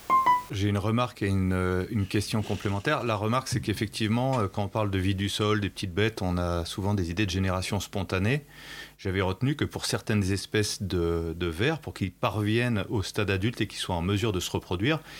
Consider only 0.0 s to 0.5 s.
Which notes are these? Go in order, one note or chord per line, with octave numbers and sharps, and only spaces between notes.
C6
B5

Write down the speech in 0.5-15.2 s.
j'ai une remarque et une, euh, question complémentaire. La remarque c'est qu'effectivement euh, quand on parle de vie du sol, des petites bêtes, on a souvent des idées de génération spontanée. J'avais retenu que pour certaines espèces de, de vers, pour qu'ils parviennent au stade adulte et qu'ils soient en mesure de se reproduire,